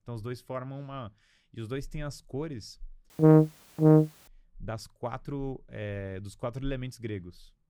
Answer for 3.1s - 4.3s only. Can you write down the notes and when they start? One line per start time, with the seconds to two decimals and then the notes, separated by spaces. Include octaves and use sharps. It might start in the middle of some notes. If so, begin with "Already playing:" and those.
3.21 D#3
3.81 D#3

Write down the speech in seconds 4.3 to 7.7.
das quatro é, dos quatro elementos gregos.